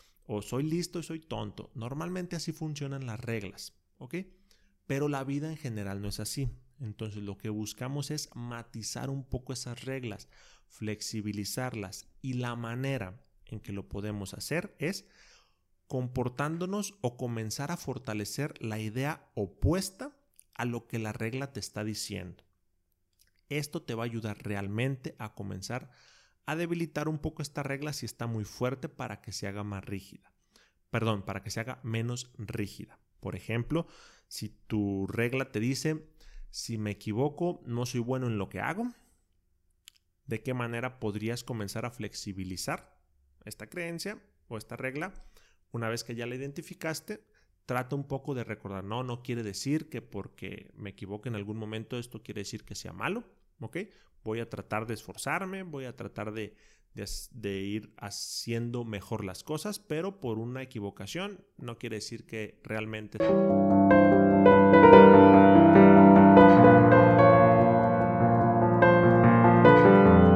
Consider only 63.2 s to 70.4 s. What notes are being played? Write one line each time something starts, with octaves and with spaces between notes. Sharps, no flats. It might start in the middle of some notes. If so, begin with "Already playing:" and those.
Already playing: E3 C#5
G3
G2
G2
E3 C5
G3
G2
B4
G2
E3 B4
A#4
G3 B4
G2
G2
E3
G3
G2
G2
F3 B4
A#2
B4
A#2
C5
F3
F3 C#5
C#5
A#2
A#2
F3
F3
A#2
A#2
F3
F3 C5
A#2
A#2
F3
D3 B4
G3
F2